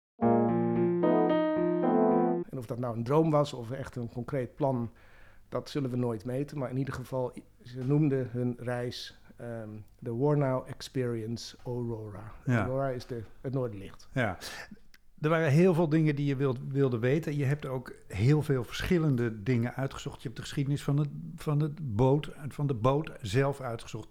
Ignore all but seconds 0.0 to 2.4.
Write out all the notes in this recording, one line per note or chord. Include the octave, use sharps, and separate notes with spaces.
A#2 G#3 A#3
F3
F3
A3 B3 D#4
D#4
F3
A3 B3 C4
F3